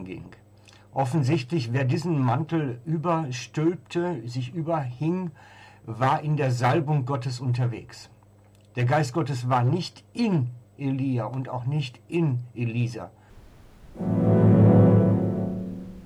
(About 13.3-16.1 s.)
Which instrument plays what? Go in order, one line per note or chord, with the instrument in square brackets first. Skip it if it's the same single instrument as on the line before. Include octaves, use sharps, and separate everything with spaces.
[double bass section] G#1 F2 A2 E3 F#3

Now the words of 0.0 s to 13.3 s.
ging. Offensichtlich, wer diesen Mantel überstülpte, sich überhing, war in der Salbung Gottes unterwegs. Der Geist Gottes war nicht in Elia und auch nicht in Elisa